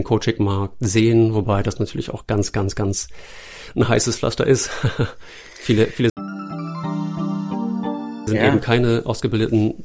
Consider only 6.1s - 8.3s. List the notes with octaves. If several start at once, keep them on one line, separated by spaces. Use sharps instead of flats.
E3 G3 D4 E6
F6
E6
E3 G3 D4 E6
D6
E6
C6
E3 G3 D4 A#5
E3 G3 D4
G3 A#3 D4
G3 A#3 D4 A5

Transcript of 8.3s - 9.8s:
sind ja. eben keine ausgebildeten